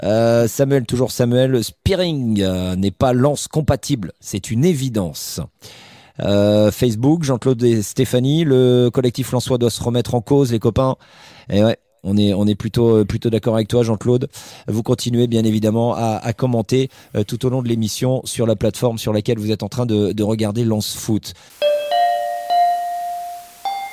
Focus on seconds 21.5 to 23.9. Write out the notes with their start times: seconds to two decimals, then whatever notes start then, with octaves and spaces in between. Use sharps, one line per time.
21.62 D5
21.91 F5
22.50 F5
23.65 G5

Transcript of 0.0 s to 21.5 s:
Euh, Samuel, toujours Samuel. Spearing euh, n'est pas lance compatible. C'est une évidence. Euh, Facebook, Jean-Claude et Stéphanie, le collectif Lançois doit se remettre en cause, les copains. Et ouais, on est, on est plutôt, plutôt d'accord avec toi, Jean-Claude. Vous continuez bien évidemment à, à commenter euh, tout au long de l'émission sur la plateforme sur laquelle vous êtes en train de, de regarder Lance Foot.